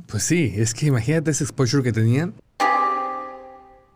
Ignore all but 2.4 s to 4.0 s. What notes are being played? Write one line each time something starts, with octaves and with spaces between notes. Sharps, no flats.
C4 G4 G#4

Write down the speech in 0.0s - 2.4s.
Pues sí, es que imagínate ese exposure que tenían.